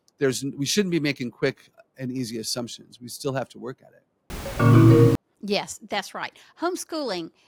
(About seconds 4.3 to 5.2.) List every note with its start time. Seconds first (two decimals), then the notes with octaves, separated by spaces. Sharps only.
4.45 C#5
4.59 A#2 D3 E3 A#3 C#4 F#4
4.73 B2 D#3 C4 E4
4.90 C#4 D#4 A#4 C#5